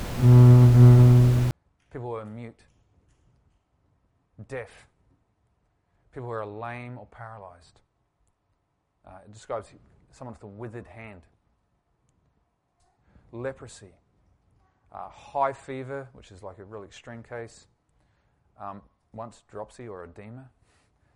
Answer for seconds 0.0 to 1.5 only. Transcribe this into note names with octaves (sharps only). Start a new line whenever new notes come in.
B2
B2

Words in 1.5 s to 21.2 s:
People who are mute, deaf, people who are lame or paralyzed. Uh, it describes someone with a withered hand. Leprosy, uh, high fever, which is like a really extreme case, um, once dropsy or edema,